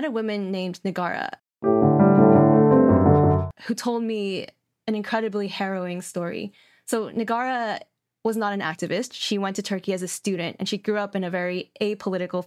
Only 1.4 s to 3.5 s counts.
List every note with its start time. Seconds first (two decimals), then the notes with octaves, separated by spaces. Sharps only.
1.64 A2 G4
1.82 D3
1.99 G3
2.17 A2 D3
2.35 D3
2.53 A3
2.70 G2 C4
2.89 F#2
3.06 D3
3.23 F#2